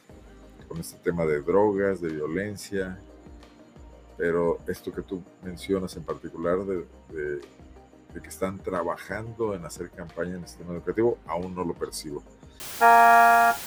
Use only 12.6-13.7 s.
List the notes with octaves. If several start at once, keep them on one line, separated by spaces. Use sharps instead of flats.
A#3 A#4 G#5